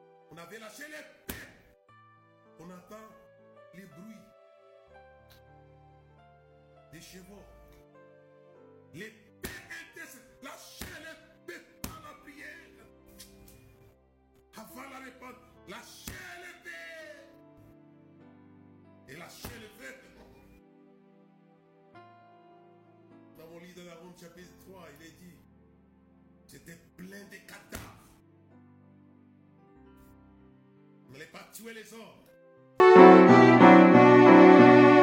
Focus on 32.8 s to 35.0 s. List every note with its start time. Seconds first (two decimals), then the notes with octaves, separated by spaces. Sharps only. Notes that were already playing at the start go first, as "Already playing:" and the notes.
Already playing: F#4 A4
32.96 F#3 C4 E4
33.28 B2 E4 G4
33.60 F#3 C4 D4 E4 F#4
33.93 B2 D4 F#4
34.26 F#3 C4 E4
34.58 B2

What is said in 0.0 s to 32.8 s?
On avait lâché l'épée. On entend les bruits des chevaux. L'épée était lâchez l'épée par la prière. Avant la réponse, lâchez l'épée. Et lâchez l'épée. Dans mon livre de la Ronde, chapitre 3, il est dit c'était plein de cadavres. On n'allait pas tuer les hommes.